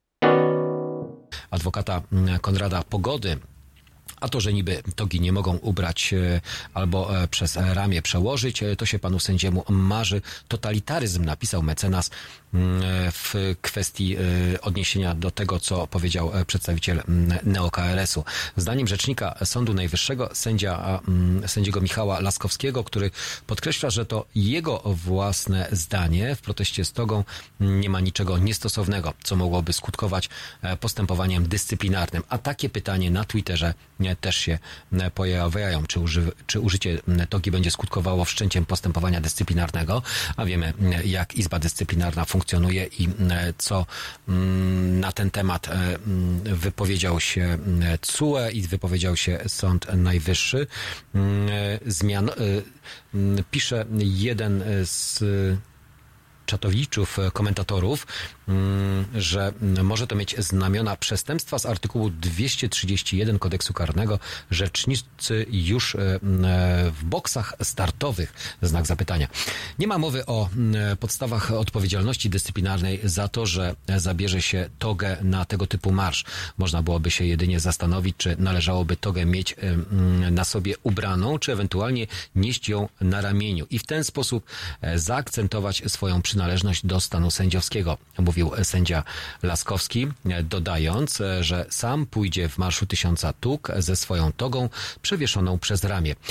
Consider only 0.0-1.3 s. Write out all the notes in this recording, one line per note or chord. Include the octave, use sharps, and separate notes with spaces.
D#3 B3 C#4 F#4 D5